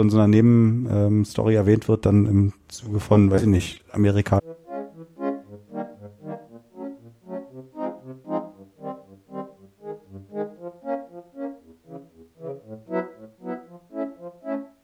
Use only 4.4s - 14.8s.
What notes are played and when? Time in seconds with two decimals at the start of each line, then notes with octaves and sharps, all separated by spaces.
4.41 E3
4.66 G#3 C#4 F4
4.92 E3
5.18 G#3 C#4 F4
5.44 G#2
5.70 D#3 G3 A#3
5.96 G#2
6.21 D#3 G3 A#3
6.46 A#2
6.72 F#3 A3 C#4
6.98 A#2
7.24 F#3 A3 C#4
7.49 C3
7.75 F3 G#3 C4 D#4
8.01 C3
8.27 F3 G#3 C4 D#4
8.52 G2
8.78 D#3 G3 C4
9.03 G2
9.29 D#3 G3 C4
9.55 G2
9.81 D#3 G#3
10.07 G2
10.32 D#3 G#3
10.58 F3
10.84 A#3 C#4
11.09 F3
11.35 A#3 C#4
11.61 E2
11.86 C#3 E3
12.11 E2
12.38 C#3 E3
12.63 A2
12.88 F#3 B3 E4
13.15 A2
13.41 F#3 B3 E4
13.66 F3
13.92 A3 C#4 E4
14.17 F3
14.43 A3 C#4 E4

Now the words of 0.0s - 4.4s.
in so einer Nebenstory ähm, erwähnt wird, dann im Zuge von, weiß ich nicht, Amerika